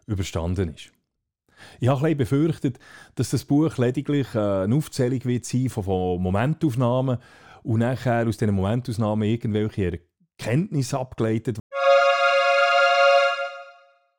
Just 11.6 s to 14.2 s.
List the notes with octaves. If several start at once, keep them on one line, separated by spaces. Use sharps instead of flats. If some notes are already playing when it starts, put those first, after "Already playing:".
C#5 F5 D#6 F6